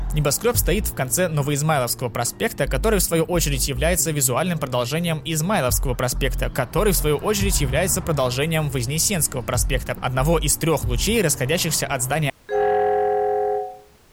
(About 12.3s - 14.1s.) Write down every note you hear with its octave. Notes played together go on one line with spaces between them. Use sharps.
G#4 C5 F#5 G5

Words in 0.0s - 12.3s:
Небоскреб стоит в конце Новоизмайловского проспекта, который в свою очередь является визуальным продолжением Измайловского проспекта, который в свою очередь является продолжением Вознесенского проспекта, одного из трех лучей, расходящихся от здания